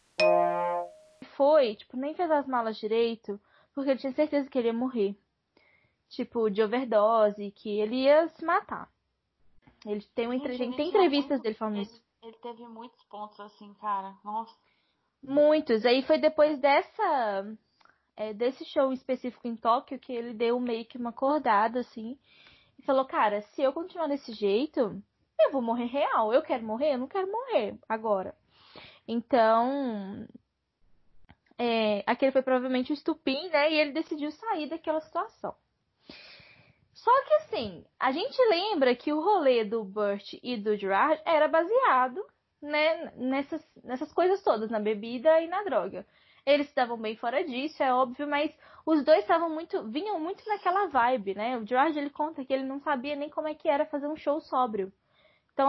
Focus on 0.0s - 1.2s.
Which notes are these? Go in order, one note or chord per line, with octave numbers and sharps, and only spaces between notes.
F3 D#5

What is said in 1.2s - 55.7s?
foi, tipo, nem fez as malas direito, porque ele tinha certeza que ele ia morrer. Tipo, de overdose, que ele ia se matar. Ele tem, uma ele tem entrevistas muito- dele falando ele, isso. Ele teve muitos pontos assim, cara. Nossa. Muitos. Aí foi depois dessa. é, desse show específico em Tóquio que ele deu meio que uma acordada, assim. E falou, cara, se eu continuar desse jeito, eu vou morrer real. Eu quero morrer? Eu não quero morrer agora. Então. É, aquele foi provavelmente o estupim, né? E ele decidiu sair daquela situação. Só que assim, a gente lembra que o rolê do Burt e do Gerard era baseado né, nessas, nessas coisas todas, na bebida e na droga. Eles estavam bem fora disso, é óbvio, mas os dois estavam muito, vinham muito naquela vibe, né? O George ele conta que ele não sabia nem como é que era fazer um show sóbrio. Então,